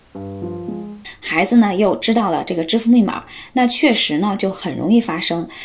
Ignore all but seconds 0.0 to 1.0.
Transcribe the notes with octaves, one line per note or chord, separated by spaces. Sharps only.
G2
F3
G#3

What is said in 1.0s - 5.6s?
孩子呢又知道了这个支付密码，那确实呢就很容易发生